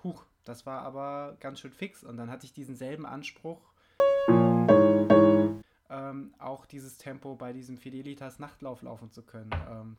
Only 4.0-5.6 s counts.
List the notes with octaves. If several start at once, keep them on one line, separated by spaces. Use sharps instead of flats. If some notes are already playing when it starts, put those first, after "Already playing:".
Already playing: C#5
A#2 F3
G#2 E3 C#5
G#2 E3 C#5